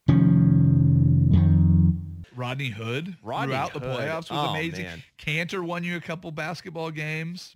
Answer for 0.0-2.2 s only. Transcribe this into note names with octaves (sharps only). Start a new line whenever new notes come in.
F1 D#3 F3 C#4
F2 D#3